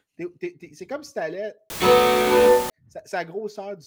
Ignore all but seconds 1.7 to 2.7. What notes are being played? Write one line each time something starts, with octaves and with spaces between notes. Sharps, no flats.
F#3 A3 B3 F#4
D4 B4